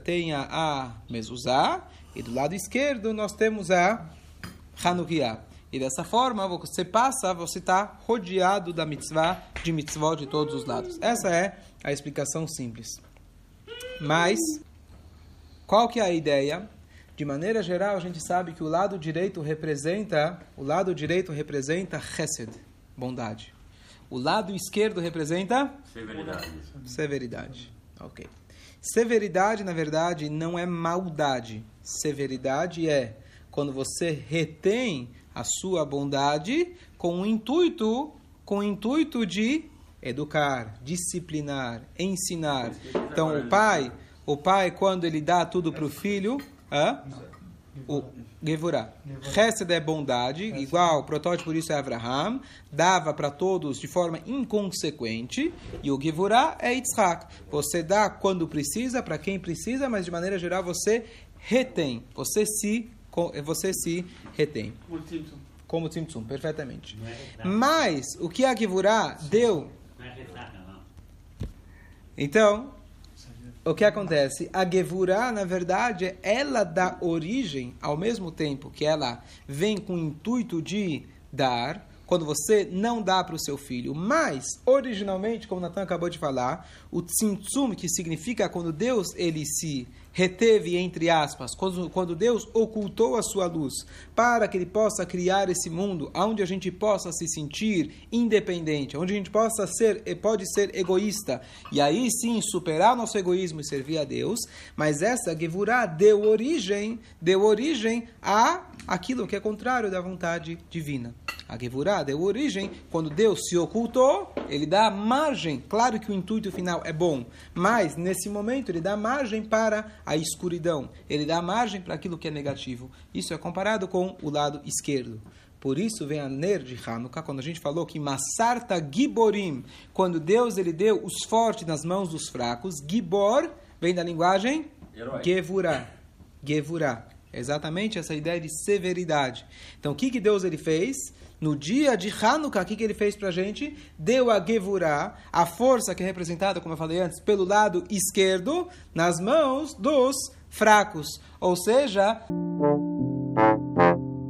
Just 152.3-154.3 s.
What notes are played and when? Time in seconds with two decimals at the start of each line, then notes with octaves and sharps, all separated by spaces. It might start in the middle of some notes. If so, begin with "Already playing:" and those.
Already playing: F3 D4
152.60 D3 D4
152.99 C3
153.37 A2 D4
153.76 F2 C3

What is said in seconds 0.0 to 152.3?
tenha a mezuzá. E do lado esquerdo nós temos a Hanukkah. E dessa forma, você passa, você está rodeado da mitzvah, de mitzvah de todos os lados. Essa é a explicação simples. Mas, qual que é a ideia? De maneira geral, a gente sabe que o lado direito representa, o lado direito representa chesed, bondade. O lado esquerdo representa? Severidade. Severidade. Ok. Severidade, na verdade, não é maldade. Severidade é quando você retém a sua bondade com o intuito, com o intuito de educar, disciplinar, ensinar. Então, o pai, o pai quando ele dá tudo para o filho, hã? o Gevurah. Chesed é bondade, igual, o protótipo por isso é Abraham, dava para todos de forma inconsequente, e o Gevurah é Yitzhak. Você dá quando precisa, para quem precisa, mas de maneira geral você retém, você se, você se retém. Como Tzimtzum, perfeitamente. Mas, o que a Gevurah deu Então, o que acontece? A Gevurah, na verdade, ela dá origem, ao mesmo tempo que ela vem com o intuito de dar, quando você não dá para o seu filho. Mas, originalmente, como Natan acabou de falar, o tzimtzum, que significa quando Deus ele se reteve, entre aspas, quando, quando Deus ocultou a sua luz para que ele possa criar esse mundo onde a gente possa se sentir independente, onde a gente possa ser, pode ser egoísta, e aí sim superar nosso egoísmo e servir a Deus, mas essa Gevurah deu origem, deu origem a aquilo que é contrário da vontade divina. A Gevurah deu origem, quando Deus se ocultou, ele dá margem, claro que o intuito final é bom, mas nesse momento ele dá margem para a escuridão, ele dá margem para aquilo que é negativo. Isso é comparado com o lado esquerdo. Por isso vem a Ner de Hanukkah, quando a gente falou que Masarta Giborim, quando Deus ele deu os fortes nas mãos dos fracos, Gibor vem da linguagem Gevurah. Gevurah. Exatamente essa ideia de severidade. Então, o que, que Deus ele fez? No dia de Hanukkah, o que, que ele fez para a gente? Deu a Gevurah, a força que é representada, como eu falei antes, pelo lado esquerdo, nas mãos dos fracos. Ou seja,